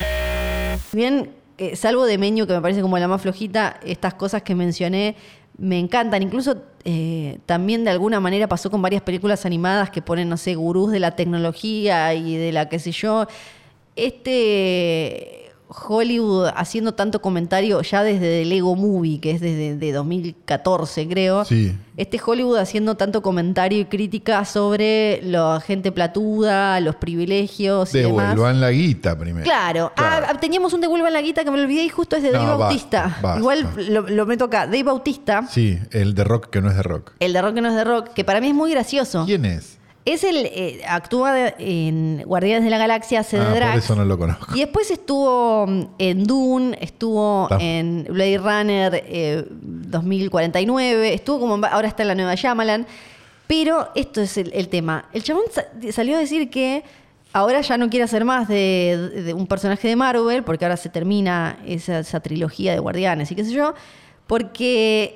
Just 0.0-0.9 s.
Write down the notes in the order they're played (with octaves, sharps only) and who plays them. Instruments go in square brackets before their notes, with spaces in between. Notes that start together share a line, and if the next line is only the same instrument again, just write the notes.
[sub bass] B1 [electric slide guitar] F#3 D#5